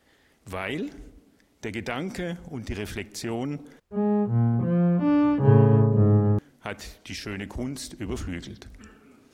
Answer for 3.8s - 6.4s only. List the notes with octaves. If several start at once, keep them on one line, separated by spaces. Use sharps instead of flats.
G#3
A#2
F3
D4
A2 C#3
G#2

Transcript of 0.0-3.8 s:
Weil, der Gedanke und die Reflexion